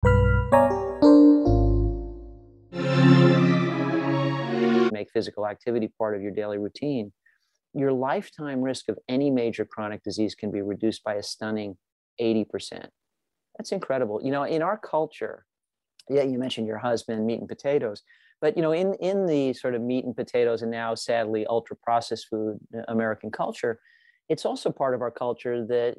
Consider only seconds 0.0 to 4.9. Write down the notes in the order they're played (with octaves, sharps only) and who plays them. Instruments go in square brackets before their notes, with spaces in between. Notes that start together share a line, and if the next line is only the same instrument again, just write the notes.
[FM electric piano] B1 G2 B4 B5 F6
B3 C#5 D5 E5 G#5 A#5
G4
D4 A#4 C5
G#1 C#4 F4
[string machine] C#3 F3 C4 F4 E6 A6
D#5 D6 B6
C#3 E4 G#5
C#5 A#5 C#6
A#3 F4 F#4